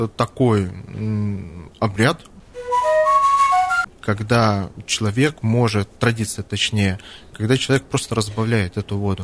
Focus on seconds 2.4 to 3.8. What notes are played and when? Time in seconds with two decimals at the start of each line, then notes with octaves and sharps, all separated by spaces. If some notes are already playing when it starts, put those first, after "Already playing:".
2.55 B4
2.71 B5
2.83 D#5
3.05 C#6
3.22 C#6
3.37 C#6
3.51 F#5
3.69 F6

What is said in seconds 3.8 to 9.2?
когда человек может, традиция точнее, когда человек просто разбавляет эту воду.